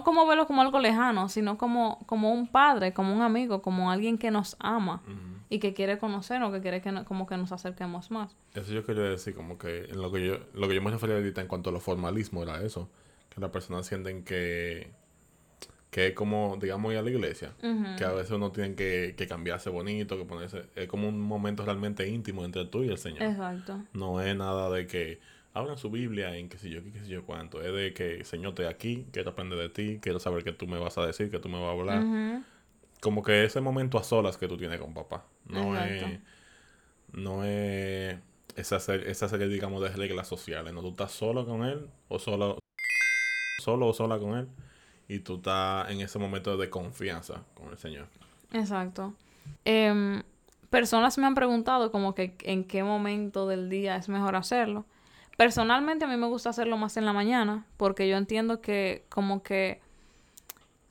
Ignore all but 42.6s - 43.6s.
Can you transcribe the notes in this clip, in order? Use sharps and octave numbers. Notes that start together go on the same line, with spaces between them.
C7
B6
D#7
C7
G6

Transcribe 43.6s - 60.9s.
solo o sola con él, y tú estás en ese momento de confianza con el Señor. Exacto. Em, personas me han preguntado como que en qué momento del día es mejor hacerlo. Personalmente a mí me gusta hacerlo más en la mañana, porque yo entiendo que como que, o